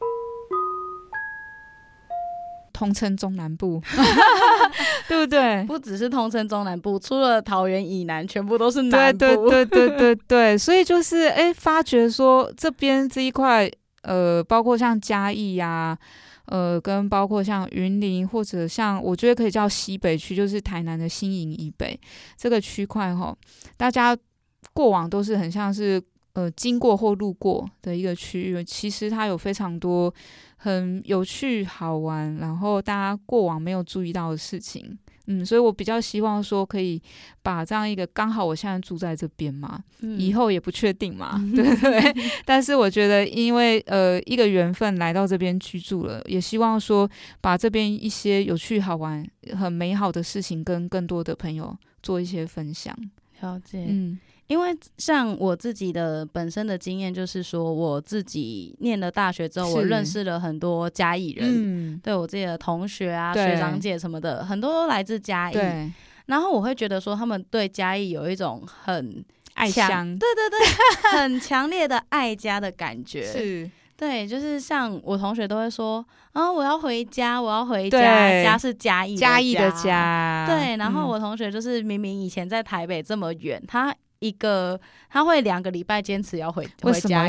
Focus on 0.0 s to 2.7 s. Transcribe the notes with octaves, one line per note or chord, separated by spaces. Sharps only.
A#4 B5
F#4 D#6
A5 G#6
F5